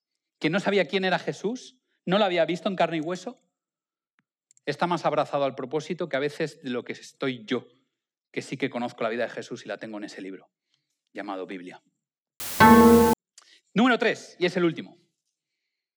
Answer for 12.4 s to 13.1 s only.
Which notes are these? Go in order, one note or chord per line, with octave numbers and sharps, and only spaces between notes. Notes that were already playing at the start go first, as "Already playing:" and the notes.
E2 E3 A3 A#3